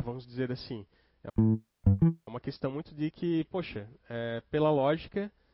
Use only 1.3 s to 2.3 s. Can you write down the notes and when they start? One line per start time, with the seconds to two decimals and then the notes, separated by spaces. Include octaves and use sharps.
1.38 A2
1.86 G2
2.02 E3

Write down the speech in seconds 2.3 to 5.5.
uma questão muito de que, poxa, é, pela lógica,